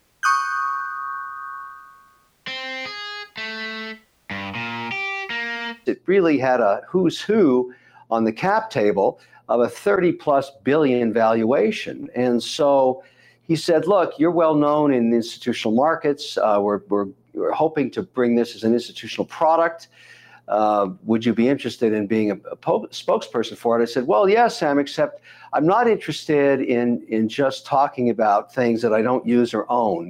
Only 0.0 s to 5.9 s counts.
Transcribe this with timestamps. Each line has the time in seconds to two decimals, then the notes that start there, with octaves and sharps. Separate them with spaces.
0.23 C#6 D#6 F#6 G6
2.48 C4
2.85 G#4
3.37 A3
4.31 G2
4.55 A#2
4.92 G4
5.30 A#3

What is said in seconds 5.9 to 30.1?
It really had a who's who on the cap table of a 30 plus billion valuation. And so he said, Look, you're well known in the institutional markets. Uh, we're, we're, we're hoping to bring this as an institutional product uh, would you be interested in being a, a po- spokesperson for it? I said, well, yes, Sam, except I'm not interested in, in just talking about things that I don't use or own,